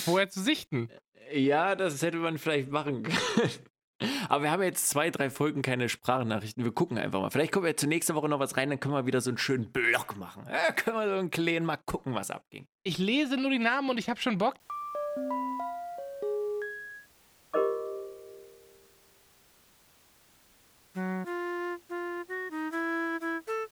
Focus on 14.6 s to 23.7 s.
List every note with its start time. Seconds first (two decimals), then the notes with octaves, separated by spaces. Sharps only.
14.70 D6
14.95 D5
15.16 C4
15.31 B5
15.60 F5
15.98 C#5
16.22 G#4
16.62 G#6
17.54 F4 G4 A#4 C5 D#5 D6
20.95 F#3
21.26 F4
21.90 F4
22.29 F#4
22.51 D#4
22.72 E4
23.21 E4
23.47 A4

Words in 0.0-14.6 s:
vorher zu sichten. Ja, das hätte man vielleicht machen können. Aber wir haben jetzt zwei, drei Folgen keine Sprachnachrichten. Wir gucken einfach mal. Vielleicht kommen wir zur nächsten Woche noch was rein, dann können wir wieder so einen schönen Block machen. Ja, können wir so einen kleinen mal gucken, was abging. Ich lese nur die Namen und ich habe schon Bock.